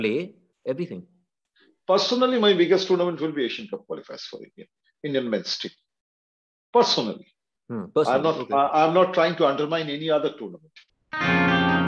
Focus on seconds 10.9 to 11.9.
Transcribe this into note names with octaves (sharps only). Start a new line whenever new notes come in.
D#4
F2 C#3 F3 A#3 F4
G4
D#4